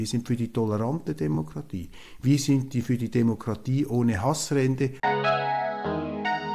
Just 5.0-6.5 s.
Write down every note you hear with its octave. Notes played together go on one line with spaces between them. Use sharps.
C#3 G#3 B3 F#5 A#5
E5 G#5
E2 D#3 G#3
F#5 A#5